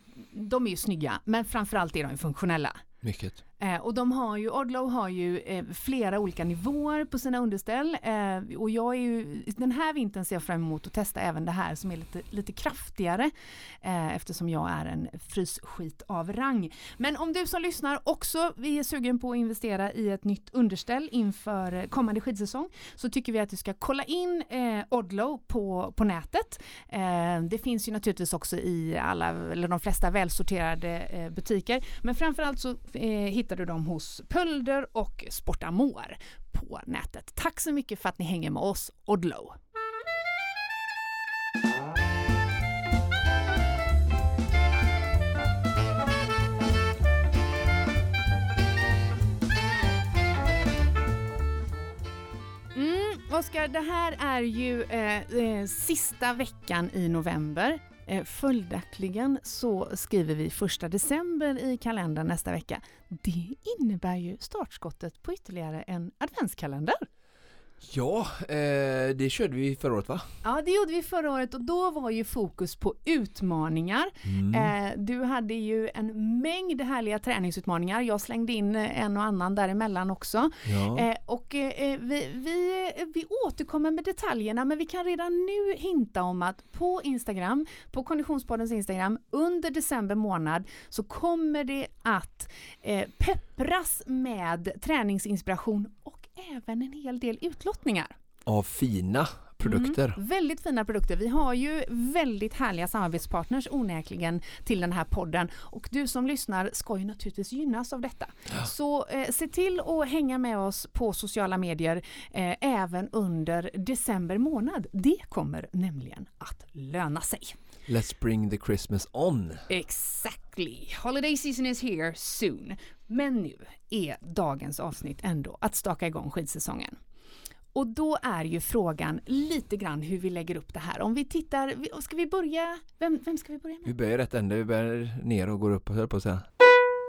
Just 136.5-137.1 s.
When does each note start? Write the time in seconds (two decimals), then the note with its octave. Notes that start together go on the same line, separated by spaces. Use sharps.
136.60 B4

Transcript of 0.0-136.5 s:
de är ju snygga, men framförallt är de funktionella. Mycket. Eh, och de har ju, Odlow har ju eh, flera olika nivåer på sina underställ eh, och jag är ju, den här vintern ser jag fram emot att testa även det här som är lite, lite kraftigare eh, eftersom jag är en frysskit av rang. Men om du som lyssnar också är sugen på att investera i ett nytt underställ inför eh, kommande skidsäsong så tycker vi att du ska kolla in eh, Odlow på, på nätet. Eh, det finns ju naturligtvis också i alla, eller de flesta välsorterade eh, butiker men framförallt så eh, hittar hittar du dem hos Pölder och Sportamor på nätet. Tack så mycket för att ni hänger med oss, Odlow! Mm, Oskar, det här är ju eh, eh, sista veckan i november. Eh, följaktligen så skriver vi första december i kalendern nästa vecka. Det innebär ju startskottet på ytterligare en adventskalender. Ja, eh, det körde vi förra året va? Ja, det gjorde vi förra året och då var ju fokus på utmaningar. Mm. Eh, du hade ju en mängd härliga träningsutmaningar. Jag slängde in en och annan däremellan också. Ja. Eh, och eh, vi, vi, vi återkommer med detaljerna men vi kan redan nu hinta om att på Instagram, på Konditionspoddens Instagram under december månad så kommer det att eh, peppras med träningsinspiration och även en hel del utlottningar. Av fina produkter. Mm, väldigt fina produkter. Vi har ju väldigt härliga samarbetspartners onekligen till den här podden och du som lyssnar ska ju naturligtvis gynnas av detta. Ja. Så eh, se till att hänga med oss på sociala medier eh, även under december månad. Det kommer nämligen att löna sig. Let's bring the Christmas on! Exactly! Holiday season is here soon. Men nu är dagens avsnitt ändå att staka igång skidsäsongen. Och då är ju frågan lite grann hur vi lägger upp det här. Om vi tittar, ska vi börja, vem, vem ska vi börja med? Vi börjar rätt ände, vi börjar ner och går upp, höll på att säga.